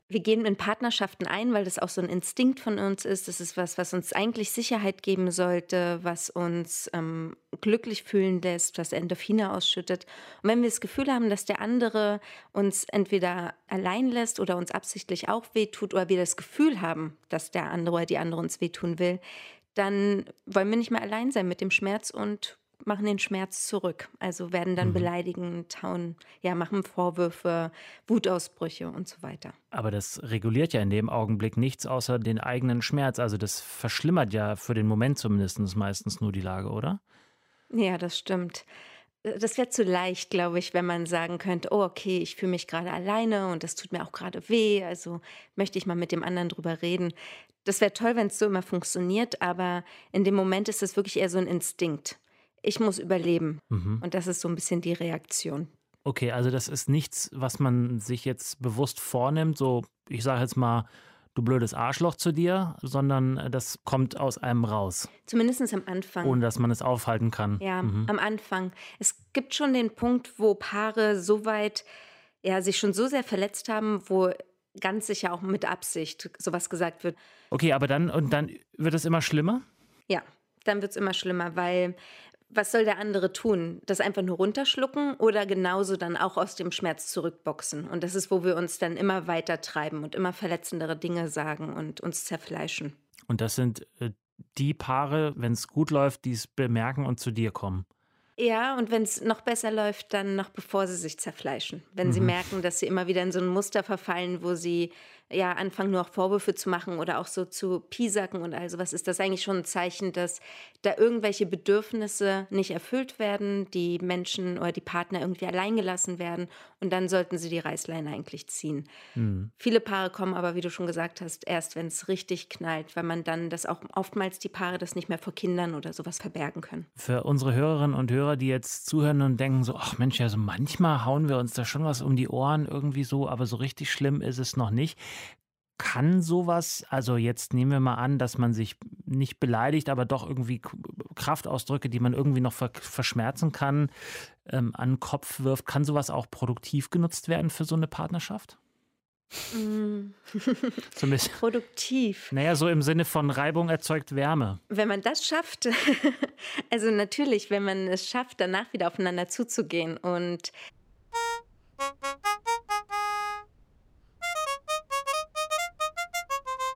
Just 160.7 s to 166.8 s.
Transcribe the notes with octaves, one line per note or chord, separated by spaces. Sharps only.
A#4
C#4
C#4
G#4
A#4
G#4
G#4
F5
D#5
C#5
D#5
C#5
C#5
D#5
D#5
D#5
F5
D#5
F5
F5
C#5
C5
C5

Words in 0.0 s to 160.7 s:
Wir gehen in Partnerschaften ein, weil das auch so ein Instinkt von uns ist. Das ist was, was uns eigentlich Sicherheit geben sollte, was uns ähm, glücklich fühlen lässt, was Endorphine ausschüttet. Und wenn wir das Gefühl haben, dass der andere uns entweder allein lässt oder uns absichtlich auch wehtut, oder wir das Gefühl haben, dass der andere oder die andere uns wehtun will, dann wollen wir nicht mehr allein sein mit dem Schmerz und machen den Schmerz zurück. Also werden dann mhm. beleidigend, hauen, ja, machen Vorwürfe, Wutausbrüche und so weiter. Aber das reguliert ja in dem Augenblick nichts außer den eigenen Schmerz. Also das verschlimmert ja für den Moment zumindest meistens nur die Lage, oder? Ja, das stimmt. Das wäre zu leicht, glaube ich, wenn man sagen könnte, oh okay, ich fühle mich gerade alleine und das tut mir auch gerade weh, also möchte ich mal mit dem anderen drüber reden. Das wäre toll, wenn es so immer funktioniert, aber in dem Moment ist es wirklich eher so ein Instinkt. Ich muss überleben. Mhm. Und das ist so ein bisschen die Reaktion. Okay, also das ist nichts, was man sich jetzt bewusst vornimmt, so ich sage jetzt mal, du blödes Arschloch zu dir, sondern das kommt aus einem raus. Zumindest am Anfang. Ohne dass man es aufhalten kann. Ja, mhm. am Anfang. Es gibt schon den Punkt, wo Paare so weit, ja, sich schon so sehr verletzt haben, wo ganz sicher auch mit Absicht sowas gesagt wird. Okay, aber dann und dann wird es immer schlimmer? Ja, dann wird es immer schlimmer, weil was soll der andere tun? Das einfach nur runterschlucken oder genauso dann auch aus dem Schmerz zurückboxen? Und das ist, wo wir uns dann immer weiter treiben und immer verletzendere Dinge sagen und uns zerfleischen. Und das sind äh, die Paare, wenn es gut läuft, die es bemerken und zu dir kommen. Ja, und wenn es noch besser läuft, dann noch bevor sie sich zerfleischen. Wenn mhm. sie merken, dass sie immer wieder in so ein Muster verfallen, wo sie ja anfangen, nur auch Vorwürfe zu machen oder auch so zu piesacken und all sowas, ist das eigentlich schon ein Zeichen, dass da irgendwelche Bedürfnisse nicht erfüllt werden, die Menschen oder die Partner irgendwie alleingelassen werden und dann sollten sie die Reißleine eigentlich ziehen. Mhm. Viele Paare kommen aber, wie du schon gesagt hast, erst wenn es richtig knallt, weil man dann das auch oftmals die Paare das nicht mehr vor Kindern oder sowas verbergen können. Für unsere Hörerinnen und Hörer, die jetzt zuhören und denken so, ach Mensch, also manchmal hauen wir uns da schon was um die Ohren irgendwie so, aber so richtig schlimm ist es noch nicht. Kann sowas, also jetzt nehmen wir mal an, dass man sich nicht beleidigt, aber doch irgendwie Kraftausdrücke, die man irgendwie noch verschmerzen kann, ähm, an den Kopf wirft, kann sowas auch produktiv genutzt werden für so eine Partnerschaft? Mm. so Produktiv. Naja, so im Sinne von Reibung erzeugt Wärme. Wenn man das schafft, also natürlich, wenn man es schafft, danach wieder aufeinander zuzugehen und